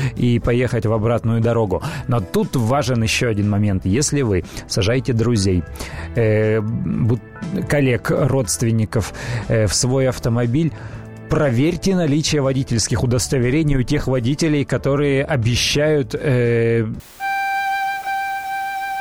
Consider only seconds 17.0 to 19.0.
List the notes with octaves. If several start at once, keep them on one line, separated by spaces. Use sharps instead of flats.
G5
G5
G5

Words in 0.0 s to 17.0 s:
и поехать в обратную дорогу дорогу. Но тут важен еще один момент. Если вы сажаете друзей, э, коллег, родственников э, в свой автомобиль, проверьте наличие водительских удостоверений у тех водителей, которые обещают э,